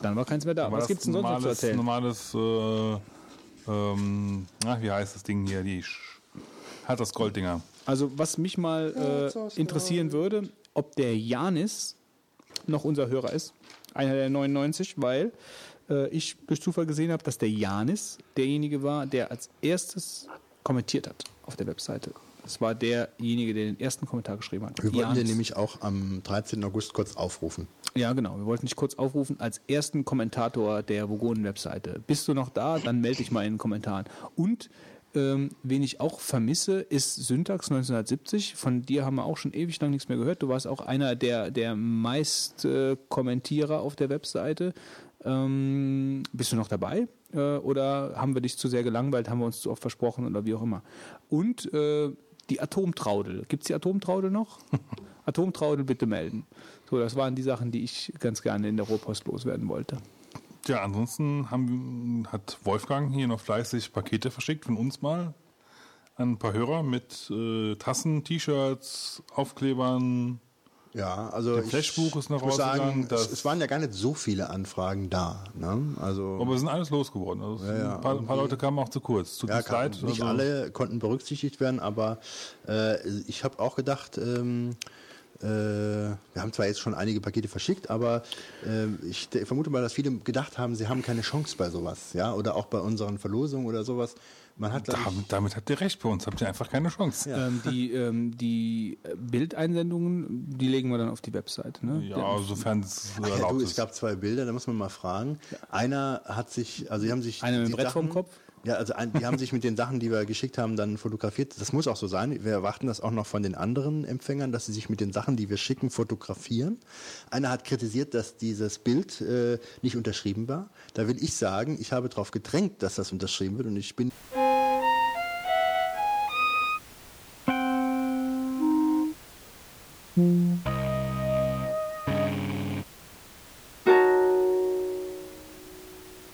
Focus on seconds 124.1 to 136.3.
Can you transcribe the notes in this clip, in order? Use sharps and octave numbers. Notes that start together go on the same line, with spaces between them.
C4 G#5
A#5
F5
E5 F#5
G#5
D#6
C4 F#5 G5
D#4
F3
C2 D#5
G2 C#3
D#4 F#4 A#4 C#5 A5